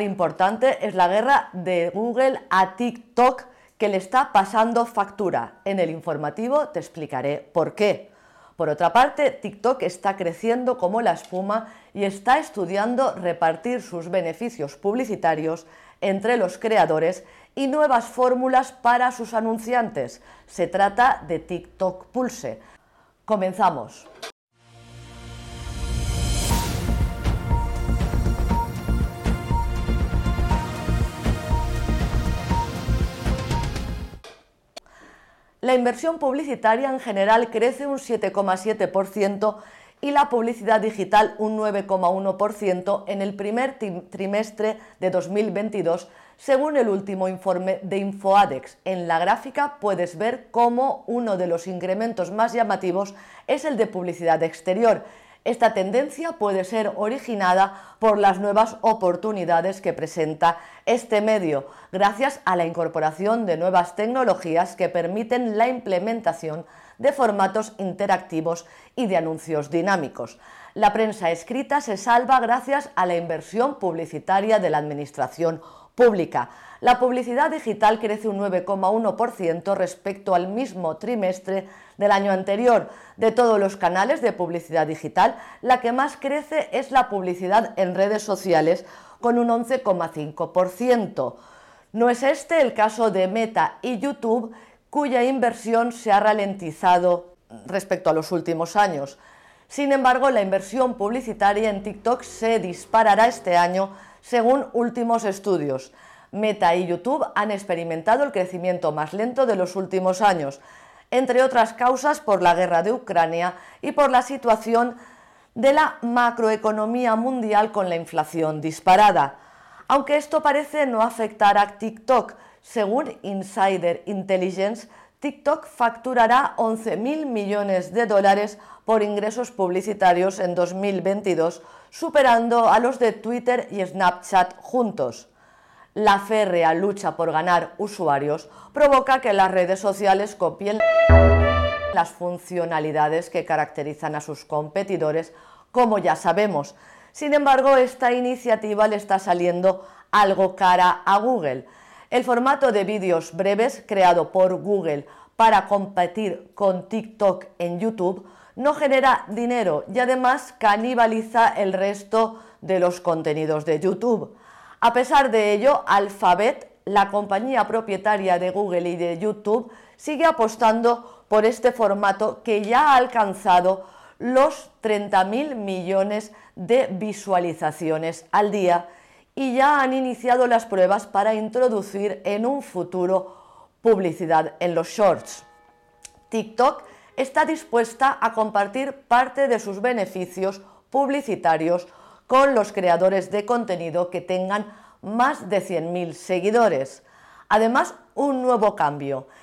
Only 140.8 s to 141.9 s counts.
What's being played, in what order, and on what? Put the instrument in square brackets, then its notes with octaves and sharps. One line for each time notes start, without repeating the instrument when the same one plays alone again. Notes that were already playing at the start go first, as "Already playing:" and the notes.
Already playing: [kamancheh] E5
[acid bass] E2
[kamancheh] D5